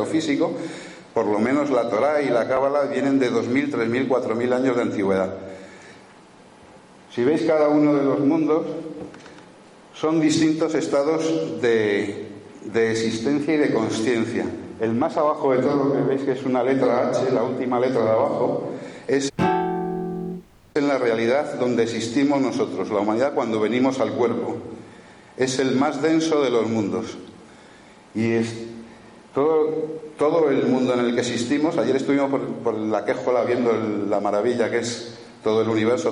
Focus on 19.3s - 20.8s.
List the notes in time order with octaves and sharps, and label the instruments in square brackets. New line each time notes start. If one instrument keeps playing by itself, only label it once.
[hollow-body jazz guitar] F3 A3 E4 F#4 G4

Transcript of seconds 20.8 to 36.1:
en la realidad donde existimos nosotros, la humanidad, cuando venimos al cuerpo. Es el más denso de los mundos. Y todo, el mundo en el que existimos. Ayer estuvimos por, la quejola viendo la maravilla que es todo el universo,